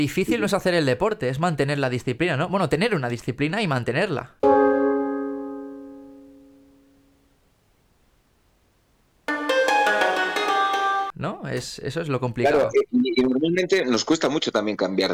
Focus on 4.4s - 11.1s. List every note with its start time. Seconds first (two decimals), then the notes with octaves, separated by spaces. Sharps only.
4.43 C#4 G#4 C5 C#5
9.28 D4
9.49 C5
9.68 G#5
9.86 G#3
10.01 F#3
10.16 F#4
10.36 G#4
10.48 G4
10.73 G4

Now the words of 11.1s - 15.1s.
¿no? Es, eso es lo complicado. Claro, y, normalmente nos cuesta mucho también cambiar